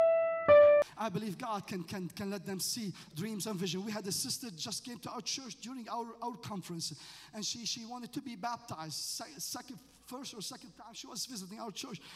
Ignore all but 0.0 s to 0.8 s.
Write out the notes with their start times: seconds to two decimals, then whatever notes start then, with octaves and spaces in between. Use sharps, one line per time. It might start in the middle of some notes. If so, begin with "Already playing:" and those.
Already playing: E5
0.48 D5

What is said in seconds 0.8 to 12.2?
I believe God can, can, can let them see dreams and vision. We had a sister just came to our church during our, our conference and she, she wanted to be baptized. Second, first or second time she was visiting our church.